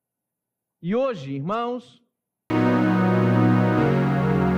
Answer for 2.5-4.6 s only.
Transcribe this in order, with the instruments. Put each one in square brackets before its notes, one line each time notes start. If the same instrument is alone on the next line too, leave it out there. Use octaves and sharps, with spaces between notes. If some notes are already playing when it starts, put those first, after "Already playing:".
Already playing: [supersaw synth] A#2 F#3 B3 D#4
D#2 C#3 F#3 A#3